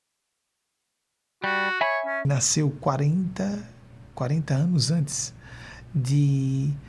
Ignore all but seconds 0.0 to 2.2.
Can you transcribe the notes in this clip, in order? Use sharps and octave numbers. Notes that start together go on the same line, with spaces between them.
G3 F#4
C#5 E5 G#5 B5
C#4